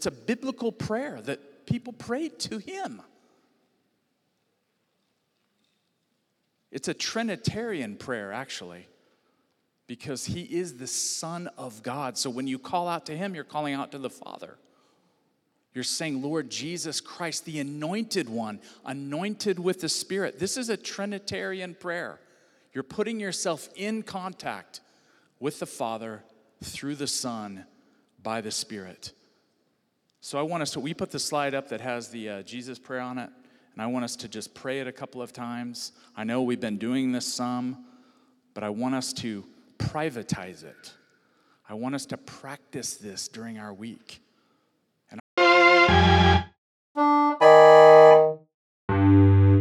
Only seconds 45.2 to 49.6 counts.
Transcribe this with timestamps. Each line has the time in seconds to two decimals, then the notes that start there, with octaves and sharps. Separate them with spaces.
45.38 F4 C5
45.88 F2 G3 G#5
46.97 D4
47.41 D#3 D5 G#5 B5
48.89 G2